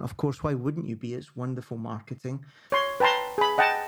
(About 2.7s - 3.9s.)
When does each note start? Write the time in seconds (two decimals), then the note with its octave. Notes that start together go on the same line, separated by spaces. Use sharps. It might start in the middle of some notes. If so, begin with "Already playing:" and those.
2.72 C#5 C6
3.00 B4 G5 A5 A#5 C6
3.38 G#4 B5
3.58 D#5 F#5 G5 A5